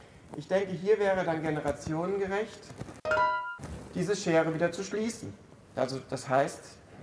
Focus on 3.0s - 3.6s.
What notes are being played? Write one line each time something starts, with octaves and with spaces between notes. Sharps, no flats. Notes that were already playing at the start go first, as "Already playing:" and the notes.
D#5
F6
B5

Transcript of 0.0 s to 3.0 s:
Ich denke, hier wäre dann generationengerecht,